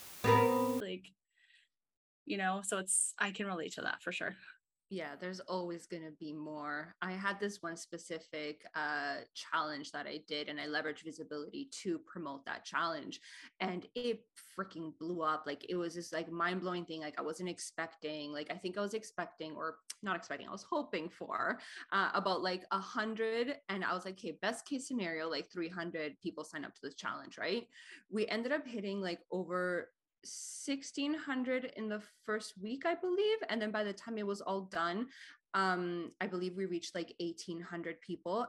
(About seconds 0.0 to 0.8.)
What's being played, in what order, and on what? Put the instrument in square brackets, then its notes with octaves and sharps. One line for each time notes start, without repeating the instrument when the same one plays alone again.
[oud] B3 C4 A#4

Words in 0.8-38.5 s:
Like, you know, so it's, I can relate to that for sure yeah there's always going to be more. I had this one specific uh, challenge that i did and i leveraged visibility to promote that challenge and it freaking blew up. Like it was this like mind-blowing thing like i wasn't expecting like i think i was expecting or not expecting i was hoping for uh, about like a hundred and i was like okay best case scenario like 300 people sign up to this challenge right? We ended up hitting like over 1600 in the first week i believe and then by the time it was all done um i believe we reached like 1800 people.